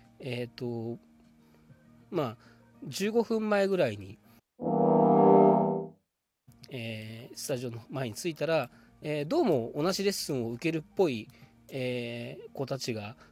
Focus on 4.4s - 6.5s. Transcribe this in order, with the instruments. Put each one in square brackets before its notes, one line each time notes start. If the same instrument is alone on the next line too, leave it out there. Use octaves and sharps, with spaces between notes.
[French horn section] E2 G2 A#3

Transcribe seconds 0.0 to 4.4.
えっ、とまあ 15分前ぐらいに、